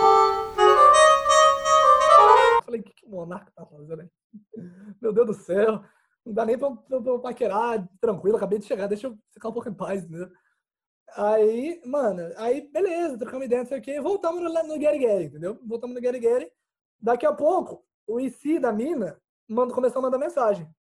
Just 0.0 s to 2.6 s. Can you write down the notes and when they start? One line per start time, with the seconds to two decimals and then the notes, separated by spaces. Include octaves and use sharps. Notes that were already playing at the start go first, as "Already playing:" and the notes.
Already playing: G4 A4
0.57 F#4 G#4
0.67 C#5
0.75 C5 D5
0.92 C#5 D#5
1.25 D5
1.28 C#5 D#5
1.64 C#5 D#5
1.82 C5 D5
2.00 C#5 D#5
2.09 D5 E5
2.18 G#4 A#4
2.26 A4 B4
2.35 A#4 C5